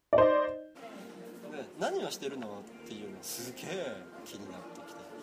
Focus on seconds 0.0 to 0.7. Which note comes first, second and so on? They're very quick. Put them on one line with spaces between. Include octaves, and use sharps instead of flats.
D5 D#4 C5 D#5